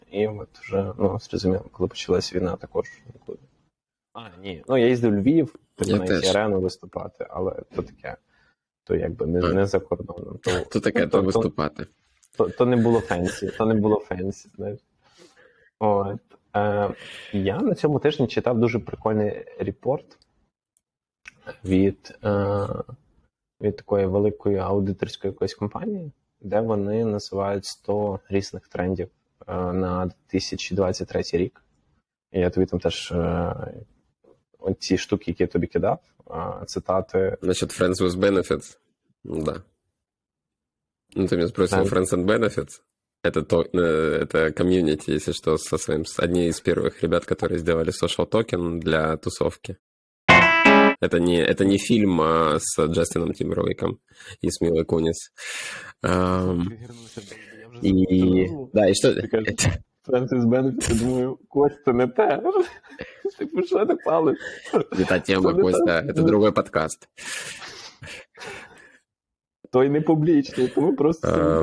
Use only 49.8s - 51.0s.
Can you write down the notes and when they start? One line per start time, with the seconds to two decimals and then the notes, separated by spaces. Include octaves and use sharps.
50.29 F2 A2 E3 F#4 C6
50.41 E4
50.65 G3 G#3 C#4 E4